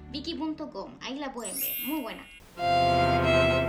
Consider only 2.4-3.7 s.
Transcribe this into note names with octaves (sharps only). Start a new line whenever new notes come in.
E2 C3 F3 F5
E5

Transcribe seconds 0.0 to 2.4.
viki.com, ahí la pueden ver, muy buena.